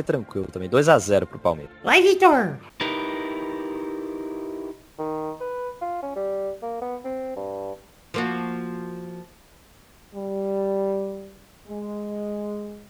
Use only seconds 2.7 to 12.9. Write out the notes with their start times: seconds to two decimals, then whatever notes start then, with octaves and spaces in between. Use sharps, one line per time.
2.81 D#4 E4 G4 A#4 B4
4.98 D#3
5.41 B4
5.81 F4
6.03 C#4
6.16 G3
6.62 A#3
6.82 B3
7.05 C4
7.36 G2
8.14 F3 A#3 F#4
10.15 G3
11.68 G#3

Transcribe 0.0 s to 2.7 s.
tranquilo também. 2x0 pro Palmeiras. Vai, Vitor!